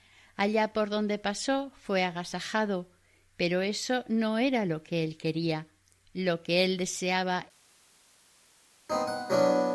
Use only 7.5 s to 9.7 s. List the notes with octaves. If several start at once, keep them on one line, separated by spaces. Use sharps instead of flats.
B3 C4 D#4
F#5
F#3 B3 C#4 D4 E4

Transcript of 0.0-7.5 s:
Allá por donde pasó fue agasajado, pero eso no era lo que él quería. Lo que él deseaba